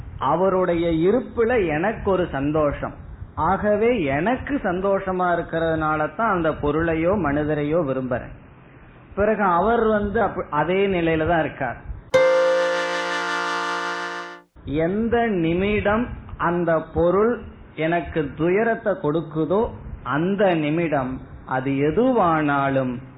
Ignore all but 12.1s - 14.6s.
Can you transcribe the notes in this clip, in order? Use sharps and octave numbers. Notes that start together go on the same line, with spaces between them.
F3 D4 A#4 C5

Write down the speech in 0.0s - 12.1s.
அவருடைய இருப்புல எனக்கு ஒரு சந்தோஷம். ஆகவே எனக்கு சந்தோஷமா இருக்கிறதுனால தான் அந்த பொருளையோ மனிதரையோ விரும்புறேன். பிறகு அவர் வந்து அதே நிலையில தான் இருக்கார்.